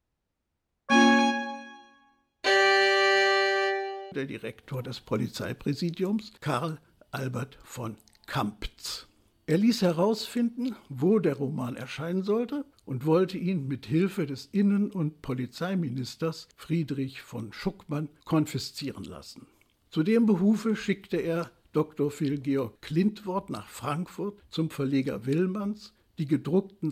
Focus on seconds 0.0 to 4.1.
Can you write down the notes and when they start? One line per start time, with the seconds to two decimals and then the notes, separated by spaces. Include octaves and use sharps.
0.90 A#3 C#4 F4 C#5 G#5
2.44 G4 D5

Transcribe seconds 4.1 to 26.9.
der Direktor des Polizeipräsidiums, Karl Albert von Kamptz. Er ließ herausfinden, wo der Roman erscheinen sollte und wollte ihn mit Hilfe des Innen- und Polizeiministers Friedrich von Schuckmann konfiszieren lassen. Zu dem Behufe schickte er Dr. Phil Georg Klintwort nach Frankfurt zum Verleger Willmanns, die gedruckten